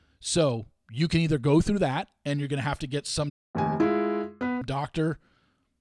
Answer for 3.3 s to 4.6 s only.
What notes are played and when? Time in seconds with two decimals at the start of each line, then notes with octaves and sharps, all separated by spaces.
3.55 F1 D#2 G#5
3.80 G#3 E4 F4
4.41 B3 B4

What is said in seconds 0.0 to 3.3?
So, you can either go through that and you're going to have to get some